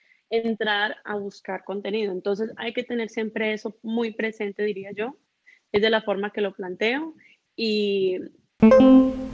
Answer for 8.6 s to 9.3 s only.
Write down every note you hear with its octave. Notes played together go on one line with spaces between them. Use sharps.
A3
C5
C4